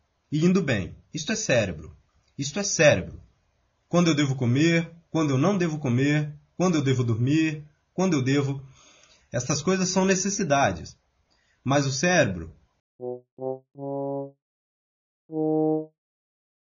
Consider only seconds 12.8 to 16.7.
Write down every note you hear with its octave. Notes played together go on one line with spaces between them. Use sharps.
B2
C3
C#3
D#3